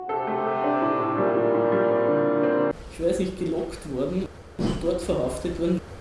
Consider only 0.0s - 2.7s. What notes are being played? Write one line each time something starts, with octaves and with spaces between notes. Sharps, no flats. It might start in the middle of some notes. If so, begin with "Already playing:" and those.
Already playing: F#4
C3 A4
A3
A4
D4
A2
A2
A#2 G3
A2
A2
G3
C4
D3
D3
C4